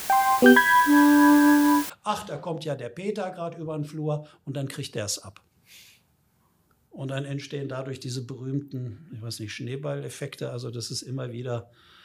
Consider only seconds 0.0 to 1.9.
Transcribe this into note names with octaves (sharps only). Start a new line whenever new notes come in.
G5 C6
B3 G4 G6
B5 G6 G#6
D4